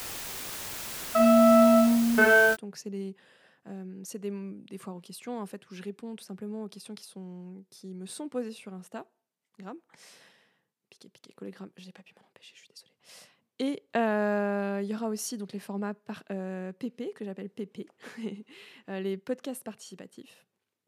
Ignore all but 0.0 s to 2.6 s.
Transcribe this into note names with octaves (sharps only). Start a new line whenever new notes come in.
A#3 E5
A3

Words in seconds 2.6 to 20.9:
Donc c'est des, c'est des, des foires aux questions en fait où je réponds tout simplement aux questions qui, sont, qui me sont posées sur Insta. Gramme. Piqué, piqué, collégramme. J'ai pas pu m'en empêcher, je suis désolée. Et euh, il y aura aussi donc les formats par, euh, PP, que j'appelle PP, euh, les podcasts participatifs.